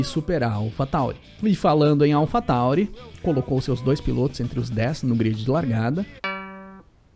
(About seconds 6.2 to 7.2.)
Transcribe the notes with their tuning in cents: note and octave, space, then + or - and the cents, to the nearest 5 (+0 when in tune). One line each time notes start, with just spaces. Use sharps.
G3 -35 D5 -40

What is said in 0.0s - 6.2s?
superar a AlphaTauri. E falando em AlphaTauri, colocou seus dois pilotos entre os 10 no grid de largada,